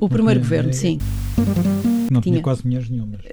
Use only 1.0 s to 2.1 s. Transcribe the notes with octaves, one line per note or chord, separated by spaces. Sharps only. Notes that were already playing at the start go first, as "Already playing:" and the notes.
Already playing: G1
G2 A#3
G3
F3
G3
A#3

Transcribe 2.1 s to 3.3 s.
Não tinha, tinha quase mulheres nenhumas.